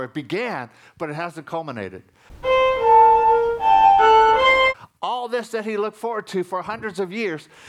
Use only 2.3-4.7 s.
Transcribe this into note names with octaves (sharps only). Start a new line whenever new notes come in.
C5
A#4 A5
A#4
G5 A5
A4 F#6
C5 C6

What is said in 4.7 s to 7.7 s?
All this that He looked forward to for hundreds of years